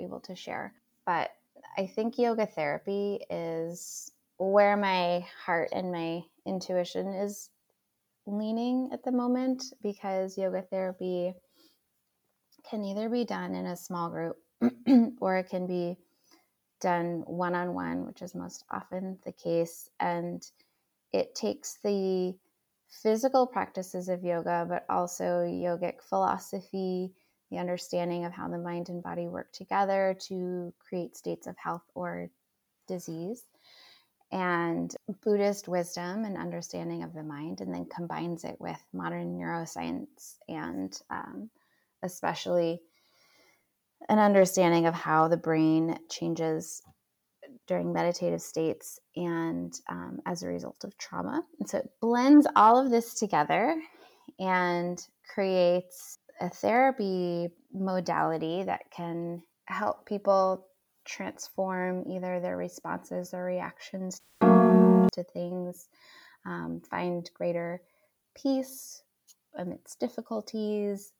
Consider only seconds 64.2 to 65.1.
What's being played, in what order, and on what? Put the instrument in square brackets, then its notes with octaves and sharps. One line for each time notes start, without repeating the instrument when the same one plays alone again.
[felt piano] F#3 A3 A#3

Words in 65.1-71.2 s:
to things, um, find greater peace amidst difficulties,